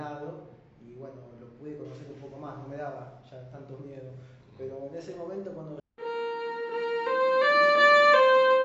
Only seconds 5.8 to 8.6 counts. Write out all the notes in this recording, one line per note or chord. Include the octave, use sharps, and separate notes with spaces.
A#4
A#4
C5
D5
D5
C5